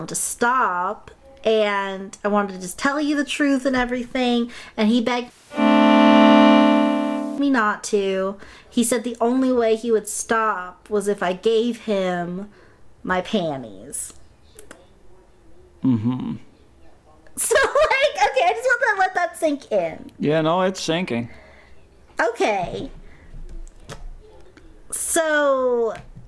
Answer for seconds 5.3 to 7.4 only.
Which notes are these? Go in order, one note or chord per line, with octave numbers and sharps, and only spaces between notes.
A3 C4 D4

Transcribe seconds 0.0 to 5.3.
him to stop and i wanted to just tell you the truth and everything and he begged